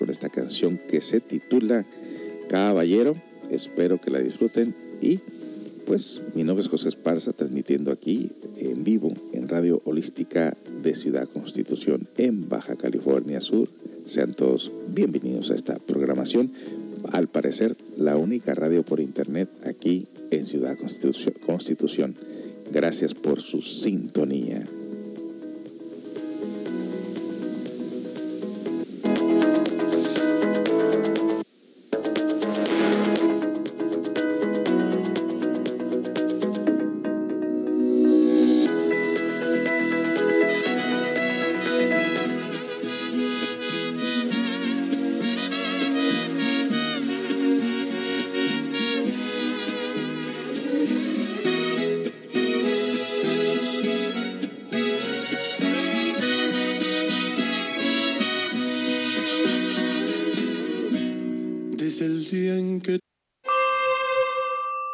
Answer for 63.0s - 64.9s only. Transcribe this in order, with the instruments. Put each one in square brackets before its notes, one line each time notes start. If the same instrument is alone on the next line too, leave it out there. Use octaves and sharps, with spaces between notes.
[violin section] C5 [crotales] D6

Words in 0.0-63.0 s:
con esta canción que se titula Caballero. Espero que la disfruten y pues mi nombre es José Esparza transmitiendo aquí en vivo en Radio Holística de Ciudad Constitución en Baja California Sur. Sean todos bienvenidos a esta programación. Al parecer, la única radio por internet aquí en Ciudad Constitución. Gracias por su sintonía.